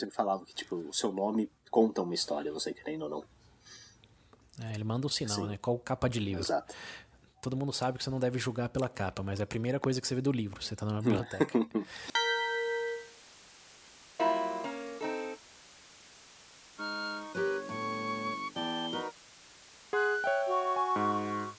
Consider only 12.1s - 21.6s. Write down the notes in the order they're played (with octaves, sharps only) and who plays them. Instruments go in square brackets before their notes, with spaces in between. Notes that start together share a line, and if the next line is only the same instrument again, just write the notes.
[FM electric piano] A#4 G6 B6
[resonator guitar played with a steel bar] F#3 G3 A#3 E4 F4
A#3 C#4
C4 D#4 A4
[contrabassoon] G#2 [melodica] D#4 C#6 [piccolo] F6
[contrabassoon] G1 [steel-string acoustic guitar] G4 A#4 B4 [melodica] C#5 [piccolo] F#6
[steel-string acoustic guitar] A2 [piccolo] C#6
[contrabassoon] E2 [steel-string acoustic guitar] D5 [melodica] G5 A5 [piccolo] G7
[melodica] D#4 F#4 B4 [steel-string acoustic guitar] A#4
[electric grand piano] G#4 F#5 C6 [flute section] F#6
[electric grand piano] C#5 E5 G5
[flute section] F#4 C#6
[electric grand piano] G#5
G#2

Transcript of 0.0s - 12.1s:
sempre falavam que tipo, o seu nome conta uma história, você querendo ou não. É, ele manda um sinal, Sim. né? Qual capa de livro. Exato todo mundo sabe que você não deve julgar pela capa, mas é a primeira coisa que você vê do livro, você está numa biblioteca.